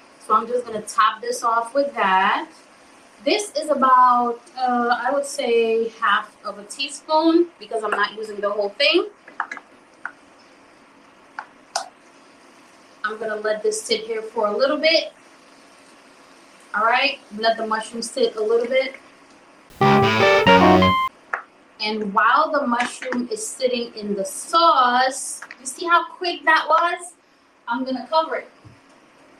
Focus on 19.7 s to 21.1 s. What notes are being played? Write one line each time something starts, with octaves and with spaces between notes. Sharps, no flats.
C#2 G4
A2
G4 A4 A#4 D5
F#2 A#4 C#5 A#5
D#4 F4 F#4
C6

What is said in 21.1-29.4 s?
And while the mushroom is sitting in the sauce, you see how quick that was? I'm going to cover it.